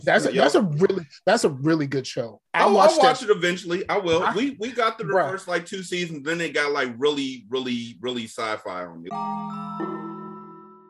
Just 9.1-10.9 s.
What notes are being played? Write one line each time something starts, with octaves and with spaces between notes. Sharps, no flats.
E3 G#3 F5 G5 A#5 D6
B5 E6
E4 F#4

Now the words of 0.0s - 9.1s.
that's a, Yeah. that's a really that's a really good show i I'll, I'll watched watch it eventually. I will. I- we we got through the Bruh. first like two seasons, then it got like really, really, really sci-fi on me.